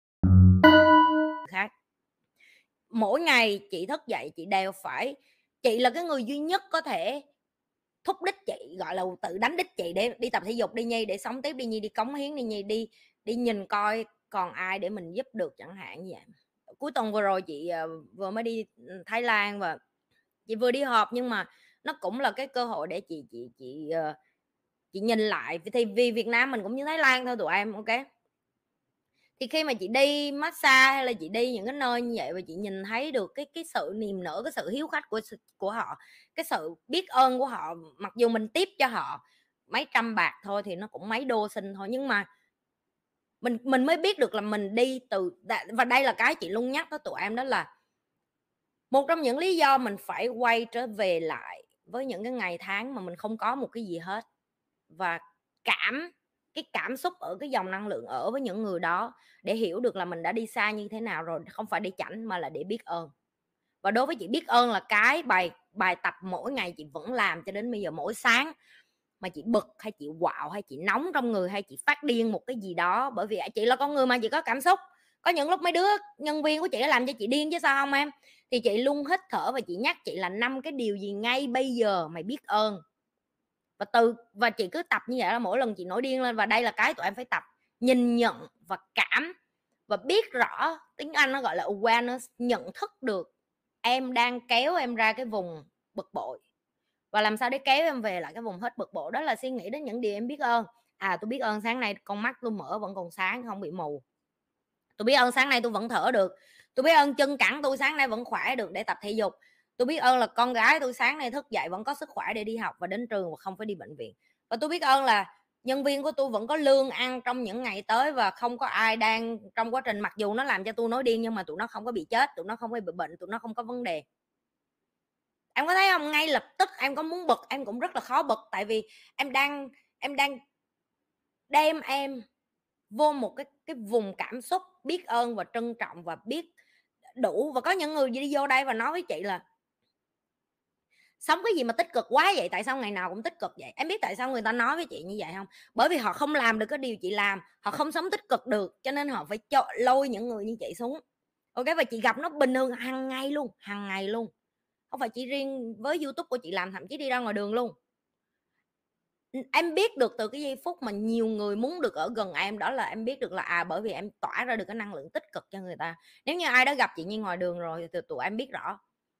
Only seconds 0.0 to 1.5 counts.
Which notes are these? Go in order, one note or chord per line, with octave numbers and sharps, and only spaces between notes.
F#2
D#4 B5 F#6